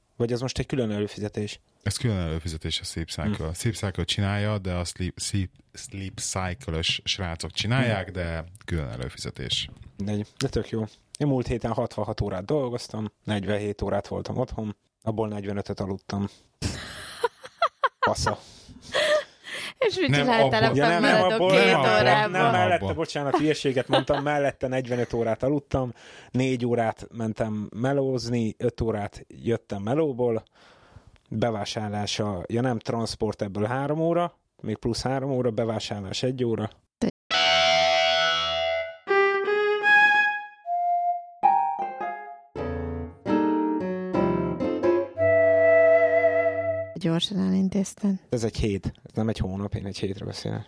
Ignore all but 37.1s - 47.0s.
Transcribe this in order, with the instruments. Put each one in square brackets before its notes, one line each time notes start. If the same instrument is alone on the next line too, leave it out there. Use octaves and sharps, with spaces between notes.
[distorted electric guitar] E5 F#5
[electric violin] G4
G#4
G#5
[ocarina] F5
[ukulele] G5 G#5 A#5
C5 G5
G#4 F5
[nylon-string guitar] E2 C#3 A4
G3 A#3 D4 D#4 G#4 A4
F#3
D#2 C3 F3 G3 E4
C4 D#4 F4 A4
C#4 E4 F4 G#4 C5 C#5
[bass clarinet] G2 [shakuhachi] E5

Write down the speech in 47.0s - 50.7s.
gyorsan elintézted. ez egy hét, ez nem egy hónap, én egy hétre beszélek.